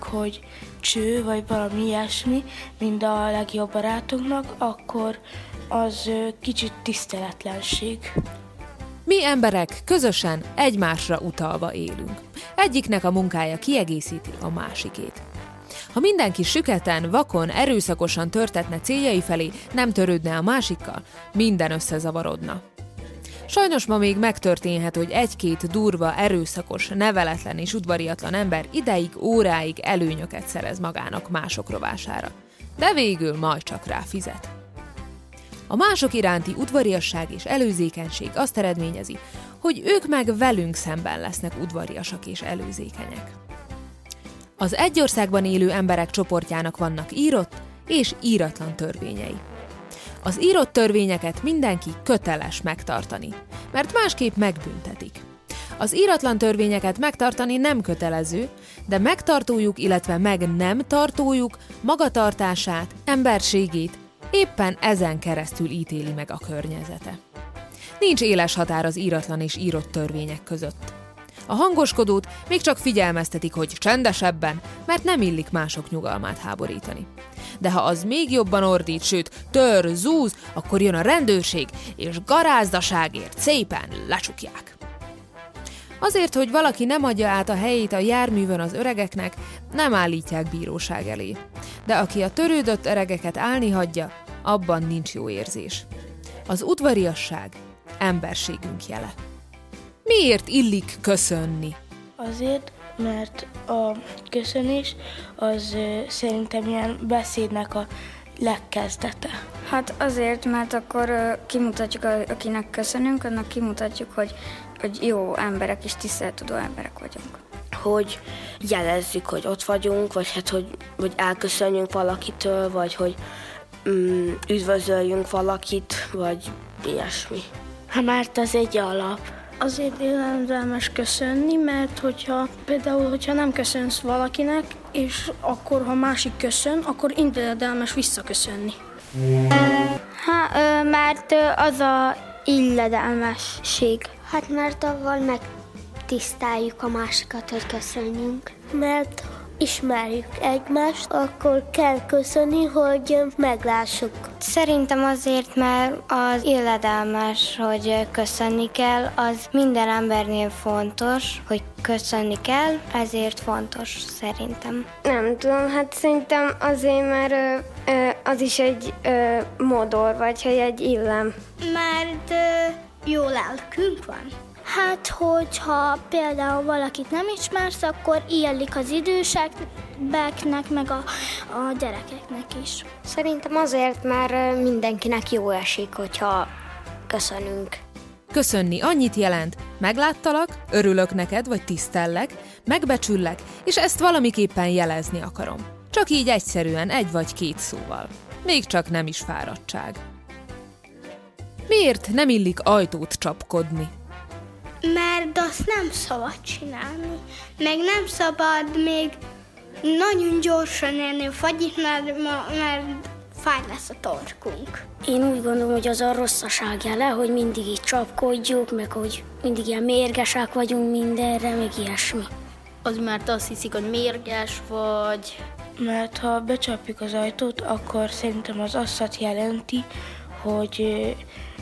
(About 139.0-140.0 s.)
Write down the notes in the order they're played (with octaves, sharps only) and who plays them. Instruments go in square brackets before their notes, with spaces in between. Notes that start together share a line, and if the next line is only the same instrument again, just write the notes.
[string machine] C3
[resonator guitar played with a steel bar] C#4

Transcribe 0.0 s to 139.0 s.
hogy cső, vagy valami ilyesmi, mint a legjobb barátunknak, akkor az kicsit tiszteletlenség. Mi emberek közösen egymásra utalva élünk. Egyiknek a munkája kiegészíti a másikét. Ha mindenki süketen, vakon, erőszakosan törtetne céljai felé, nem törődne a másikkal, minden összezavarodna. Sajnos ma még megtörténhet, hogy egy-két durva, erőszakos, neveletlen és udvariatlan ember ideig, óráig előnyöket szerez magának mások rovására. De végül majd csak rá fizet. A mások iránti udvariasság és előzékenység azt eredményezi, hogy ők meg velünk szemben lesznek udvariasak és előzékenyek. Az egy országban élő emberek csoportjának vannak írott és íratlan törvényei. Az írott törvényeket mindenki köteles megtartani, mert másképp megbüntetik. Az íratlan törvényeket megtartani nem kötelező, de megtartójuk, illetve meg nem tartójuk magatartását, emberségét éppen ezen keresztül ítéli meg a környezete. Nincs éles határ az íratlan és írott törvények között. A hangoskodót még csak figyelmeztetik, hogy csendesebben, mert nem illik mások nyugalmát háborítani. De ha az még jobban ordít, sőt, tör, zúz, akkor jön a rendőrség, és garázdaságért szépen lecsukják. Azért, hogy valaki nem adja át a helyét a járművön az öregeknek, nem állítják bíróság elé. De aki a törődött öregeket állni hagyja, abban nincs jó érzés. Az udvariasság emberségünk jele. Miért illik köszönni? Azért, mert a köszönés az szerintem ilyen beszédnek a legkezdete. Hát azért, mert akkor kimutatjuk, akinek köszönünk, annak kimutatjuk, hogy, hogy jó emberek és tiszteletudó emberek vagyunk. Hogy jelezzük, hogy ott vagyunk, vagy hát, hogy, hogy elköszönjünk valakitől, vagy hogy mm, üdvözöljünk valakit, vagy ilyesmi. Ha már az egy alap. Azért érdemes köszönni, mert hogyha például, hogyha nem köszönsz valakinek, és akkor, ha másik köszön, akkor illedelmes visszaköszönni.